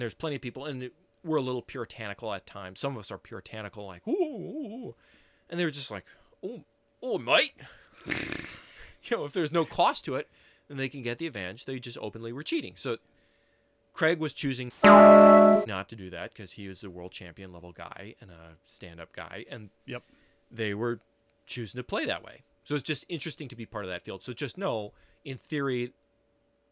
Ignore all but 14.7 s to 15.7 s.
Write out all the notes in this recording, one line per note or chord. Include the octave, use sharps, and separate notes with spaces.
G#3 D4 F#4 E5